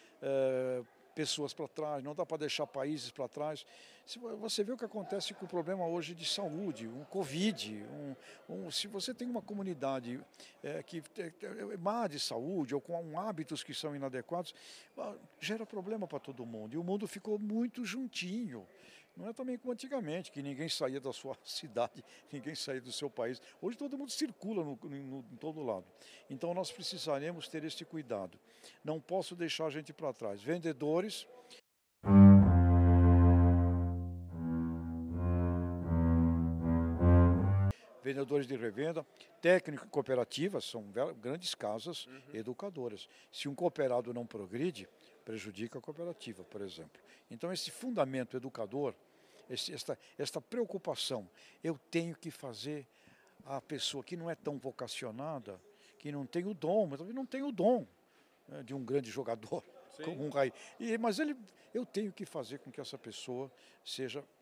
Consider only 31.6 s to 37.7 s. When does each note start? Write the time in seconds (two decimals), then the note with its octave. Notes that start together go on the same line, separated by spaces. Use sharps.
32.03 G2
32.41 F2
34.32 E2
35.09 F2
35.84 E2
36.60 E2
36.99 F2
37.37 G2